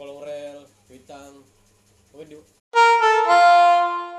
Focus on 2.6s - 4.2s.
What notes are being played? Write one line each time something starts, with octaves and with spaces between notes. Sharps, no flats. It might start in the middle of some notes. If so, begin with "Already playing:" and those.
A#4
A4
F4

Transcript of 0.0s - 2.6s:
rel, kuitang. Pokoknya di